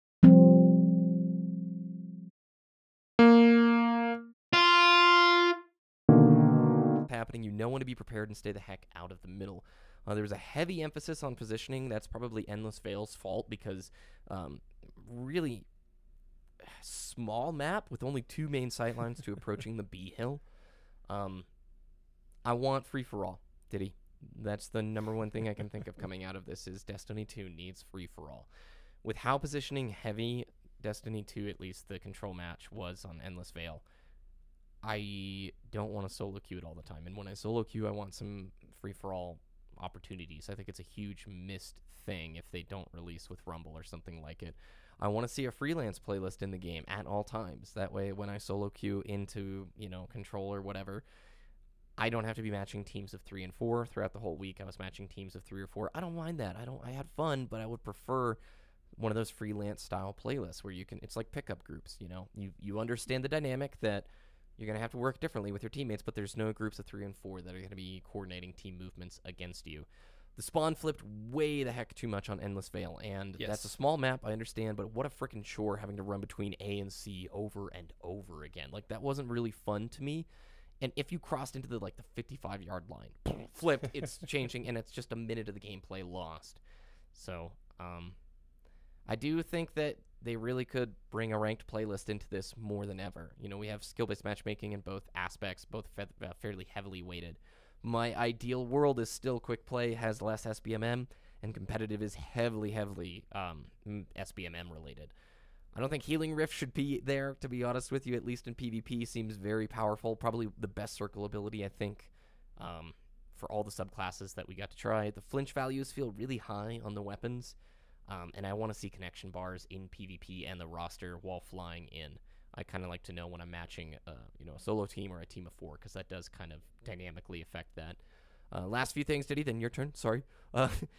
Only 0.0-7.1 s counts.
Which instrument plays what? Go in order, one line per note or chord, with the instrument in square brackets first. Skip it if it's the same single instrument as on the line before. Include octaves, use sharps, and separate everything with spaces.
[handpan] F3 G3 C4
[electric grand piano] A#3
[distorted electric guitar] F4
[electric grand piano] B2 D3 D#3 A#3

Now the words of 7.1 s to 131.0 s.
happening, you know when to be prepared and stay the heck out of the middle. Uh, there's a heavy emphasis on positioning. That's probably Endless Vale's fault because um, really small map with only two main sight lines to approaching the B hill. Um, I want free for all, Diddy. That's the number one thing I can think of coming out of this is Destiny 2 needs free for all. With how positioning heavy Destiny 2, at least the control match, was on Endless Vale, I don't want to solo queue it all the time. And when I solo queue, I want some free for all opportunities. I think it's a huge missed thing if they don't release with Rumble or something like it. I want to see a freelance playlist in the game at all times. That way, when I solo queue into, you know, control or whatever, I don't have to be matching teams of three and four throughout the whole week. I was matching teams of three or four. I don't mind that. I don't. I had fun, but I would prefer one of those freelance style playlists where you can. It's like pickup groups. You know, you you understand the dynamic that you're gonna have to work differently with your teammates, but there's no groups of three and four that are gonna be coordinating team movements against you. The spawn flipped way the heck too much on Endless Vale, and Yes. that's a small map. I understand, but what a freaking chore having to run between A and C over and over again. Like that wasn't really fun to me. And if you crossed into the like the 55 yard line, flipped, it's changing, and it's just a minute of the gameplay lost. So, um, I do think that they really could bring a ranked playlist into this more than ever. You know, we have skill based matchmaking in both aspects, both fa- uh, fairly heavily weighted. My ideal world is still quick play, has less SBMM, and competitive is heavily, heavily um, mm, SBMM related. I don't think Healing Rift should be there, to be honest with you, at least in PvP. Seems very powerful. Probably the best circle ability, I think, um, for all the subclasses that we got to try. The flinch values feel really high on the weapons, um, and I want to see connection bars in PvP and the roster while flying in. I kind of like to know when I'm matching, uh, you know, a solo team or a team of four, because that does kind of dynamically affect that. Uh, last few things, Diddy. Then your turn. Sorry. Uh,